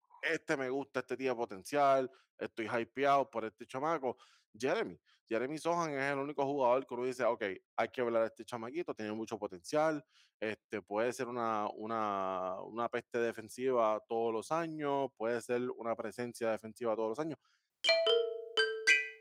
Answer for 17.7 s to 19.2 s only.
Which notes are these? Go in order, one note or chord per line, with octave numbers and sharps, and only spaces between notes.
E5 D7 F#7 G7
A4 A#4
A4 G6
G6 B6 C7 D7 D#7 F#7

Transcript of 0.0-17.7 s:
este me gusta, este tiene potencial, estoy hypeado por este chamaco. Jeremy, Jeremy Sohan es el único jugador que uno dice, ok, hay que hablar a este chamaquito, tiene mucho potencial, este, puede ser una, una, una peste defensiva todos los años, puede ser una presencia defensiva todos los años,